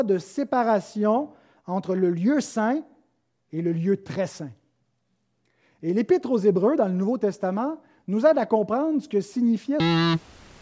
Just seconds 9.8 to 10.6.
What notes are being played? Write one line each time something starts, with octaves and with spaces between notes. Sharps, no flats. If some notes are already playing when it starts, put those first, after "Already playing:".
Already playing: E3